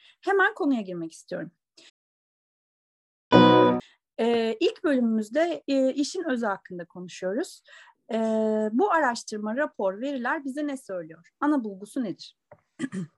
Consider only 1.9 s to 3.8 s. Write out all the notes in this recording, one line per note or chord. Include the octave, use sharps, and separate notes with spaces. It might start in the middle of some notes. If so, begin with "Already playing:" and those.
B2 F#3 D#4 B4 C5